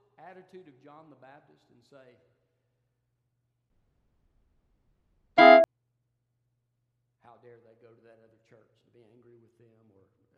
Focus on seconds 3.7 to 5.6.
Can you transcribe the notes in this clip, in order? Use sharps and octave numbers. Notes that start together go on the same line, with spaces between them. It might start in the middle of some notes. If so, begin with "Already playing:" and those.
C4 E4 G#4 F5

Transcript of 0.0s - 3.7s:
attitude of John the Baptist and say,